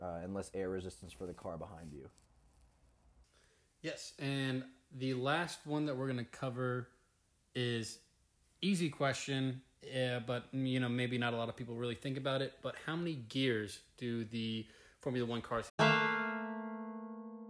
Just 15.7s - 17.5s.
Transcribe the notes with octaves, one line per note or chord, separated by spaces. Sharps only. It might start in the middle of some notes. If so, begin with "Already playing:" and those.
A3 A#3 B4 E5 F5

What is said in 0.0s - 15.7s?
uh, and less air resistance for the car behind you. yes and the last one that we're going to cover is easy question uh, but you know maybe not a lot of people really think about it but how many gears do the formula one cars